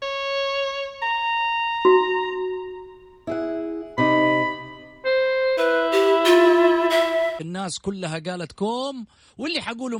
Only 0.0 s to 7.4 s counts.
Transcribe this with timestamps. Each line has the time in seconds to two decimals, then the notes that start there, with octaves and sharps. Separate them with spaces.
0.02 C#5
1.02 A#5
1.85 F#4
3.27 E4 G#4 F#5
3.98 C3 D#4 B5
5.05 C5
5.58 E4 B4
5.92 G4
6.25 F4
6.90 E5